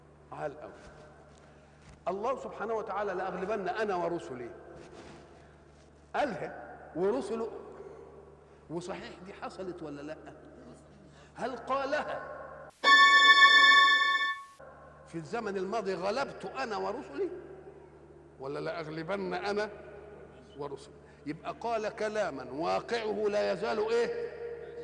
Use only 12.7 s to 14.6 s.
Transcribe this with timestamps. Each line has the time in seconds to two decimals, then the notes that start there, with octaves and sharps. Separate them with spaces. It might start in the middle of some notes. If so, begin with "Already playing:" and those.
12.84 C#6 A6